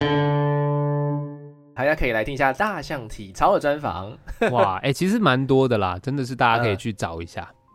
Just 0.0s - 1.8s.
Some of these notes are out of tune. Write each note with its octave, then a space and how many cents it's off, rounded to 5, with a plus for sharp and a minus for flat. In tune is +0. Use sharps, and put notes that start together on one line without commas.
D3 -20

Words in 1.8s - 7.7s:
大家可以来听一下大象体操的专访，哇，哎，其实蛮多的啦，真的是大家可以嗯去找一下。